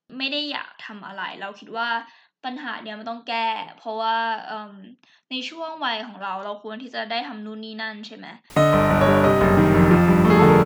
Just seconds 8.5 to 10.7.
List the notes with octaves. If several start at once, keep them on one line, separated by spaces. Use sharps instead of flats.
D3 D#5
G1
G1
C#5
G2
C3 D#5
F#1
D#3
F2
F3
G2
A3
G#4
D3 A4
A#4